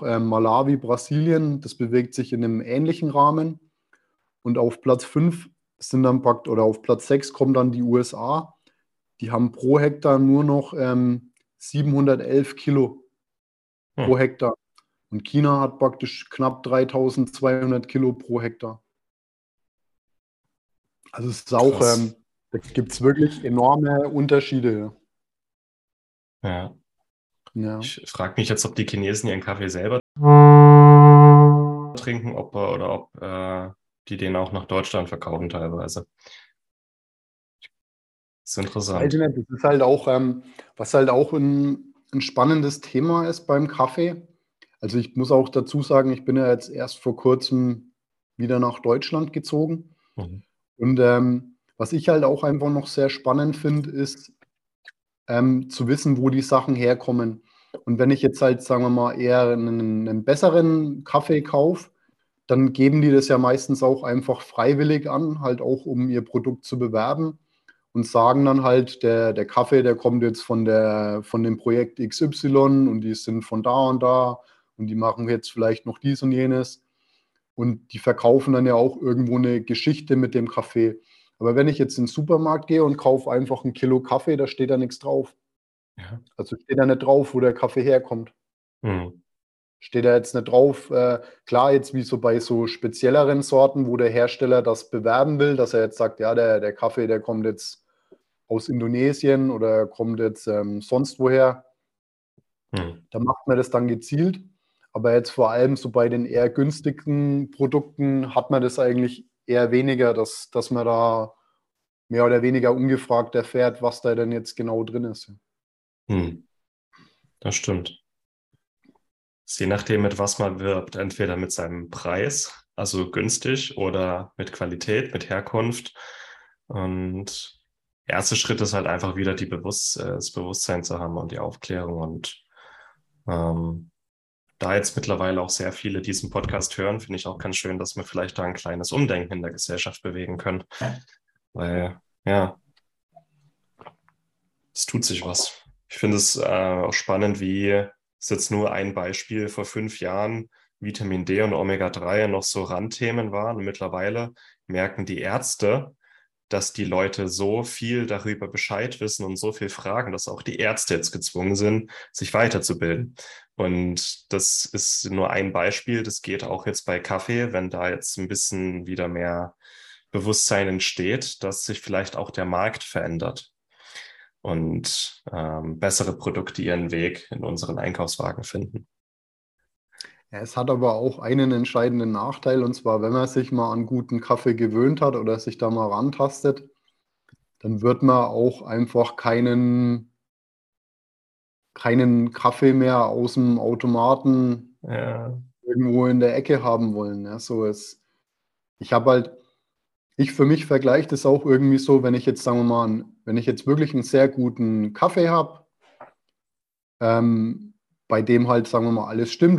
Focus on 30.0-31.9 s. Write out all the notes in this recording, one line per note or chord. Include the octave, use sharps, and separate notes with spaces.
D3